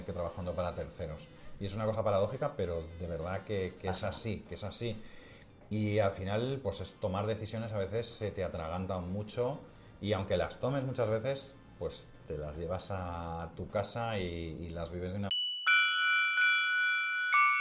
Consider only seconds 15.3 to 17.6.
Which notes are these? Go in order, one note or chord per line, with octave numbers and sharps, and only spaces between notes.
F#7
E6 F#6 D7
F#6 D7
D6 C#7